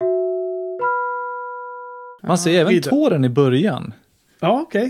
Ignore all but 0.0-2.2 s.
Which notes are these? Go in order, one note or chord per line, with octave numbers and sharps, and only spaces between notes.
F#4 E5
B4 B5 F6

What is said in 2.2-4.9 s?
Man ser även tåren i början. Ja, okej.